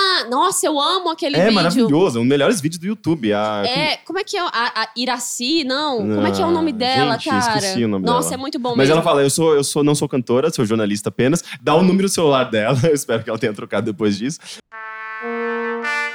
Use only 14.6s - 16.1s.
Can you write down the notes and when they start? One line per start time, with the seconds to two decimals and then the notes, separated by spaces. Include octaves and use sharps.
14.74 A3
15.23 A#3
15.83 D4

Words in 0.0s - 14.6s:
ah, nossa, eu amo aquele é vídeo. maravilhoso, um dos melhores vídeos do YouTube. A, É, como é que é? A, a Iraci, não? Como é que é o nome Ah, dela, gente, cara? esqueci o nome Nossa, dela. é muito bom Mas mesmo. ela fala, eu sou, eu sou, não sou cantora, sou jornalista apenas. Dá o número do celular dela, eu espero que ela tenha trocado depois disso.